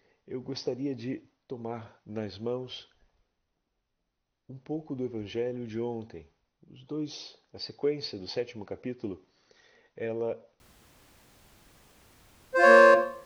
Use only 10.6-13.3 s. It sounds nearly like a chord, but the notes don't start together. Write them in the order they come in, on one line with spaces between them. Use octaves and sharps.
C5 F4 C#5 A#3